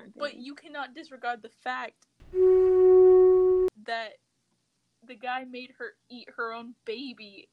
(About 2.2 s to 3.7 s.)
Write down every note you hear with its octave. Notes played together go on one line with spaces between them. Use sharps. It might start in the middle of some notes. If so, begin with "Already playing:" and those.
F#4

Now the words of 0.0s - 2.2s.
opinion. But you cannot disregard the fact